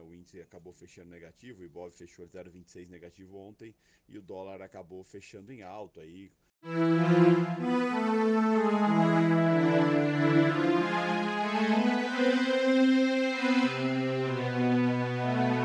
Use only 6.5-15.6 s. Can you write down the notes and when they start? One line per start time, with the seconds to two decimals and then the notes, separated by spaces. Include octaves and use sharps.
6.61 E3 E4
6.93 F3 F4
7.57 B3 B4
7.89 A3 A4
8.53 G#3 G#4
8.85 E3 E4
9.48 D3 D4
10.11 E3 E4
10.44 F3 F4
10.75 G#3 G#4
11.39 A3 A4
11.70 B3 B4
12.03 C4 C5
12.34 C4 C5
12.98 C4 C5
13.29 B3 B4
13.61 C3 C4
14.24 B2 B3
15.20 A3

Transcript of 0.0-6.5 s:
O índice acabou fechando negativo, o Ibov fechou 0,26 negativo ontem e o dólar acabou fechando em alto aí